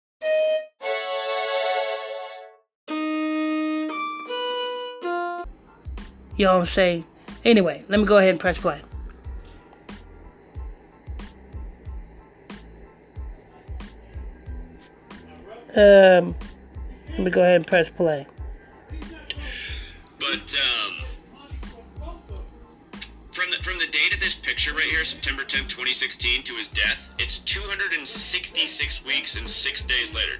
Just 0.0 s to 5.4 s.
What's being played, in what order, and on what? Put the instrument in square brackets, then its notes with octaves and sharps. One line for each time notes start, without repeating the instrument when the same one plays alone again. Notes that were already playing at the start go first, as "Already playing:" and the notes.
[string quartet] D#5
[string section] A4 C#5 E5 F#5 A5
[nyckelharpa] D#4
D6
B4
F4